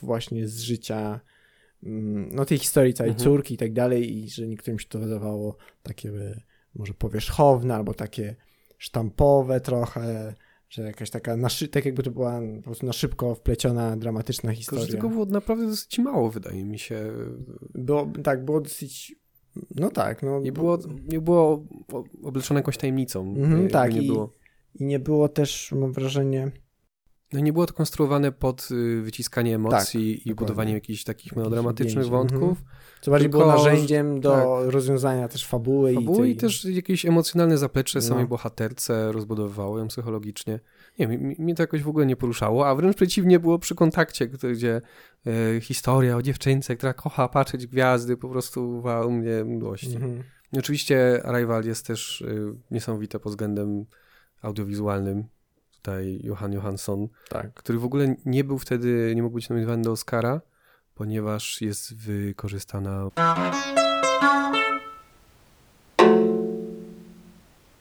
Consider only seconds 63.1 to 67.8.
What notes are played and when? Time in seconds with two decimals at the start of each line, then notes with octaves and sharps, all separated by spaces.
63.17 E3
63.36 F2
63.52 C#4
63.76 E5
64.03 C5
64.21 C#4
64.53 A4
65.99 F3 F#3 A3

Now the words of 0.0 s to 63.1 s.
właśnie z życia mm, no tej historii całej mhm. córki i tak dalej i że niektórym się to wydawało takie może powierzchowne albo takie sztampowe trochę, że jakaś taka, na szy- tak jakby to była po prostu na szybko wpleciona, dramatyczna historia. Tylko, tego było naprawdę dosyć mało, wydaje mi się. Było, tak, było dosyć, no tak. No, nie, było, nie było obleczone jakąś tajemnicą. Mm, tak, nie i, było. i nie było też, mam wrażenie, no nie było to konstruowane pod y, wyciskanie emocji tak, i dokładnie. budowanie jakichś takich melodramatycznych wątków. Mhm. Co bardziej było narzędziem do tak. rozwiązania też fabuły. Fabuły i, i też jakieś emocjonalne zaplecze no. samej bohaterce rozbudowywało ją psychologicznie. Nie, mi, mnie to jakoś w ogóle nie poruszało, a wręcz przeciwnie było przy kontakcie, gdzie e, historia o dziewczynce, która kocha patrzeć gwiazdy, po prostu u mnie mdłości. Mhm. Oczywiście Arrival jest też y, niesamowite pod względem audiowizualnym tutaj Johan Johansson, tak. który w ogóle nie był wtedy, nie mógł być nominowany do Oscara, ponieważ jest wykorzystana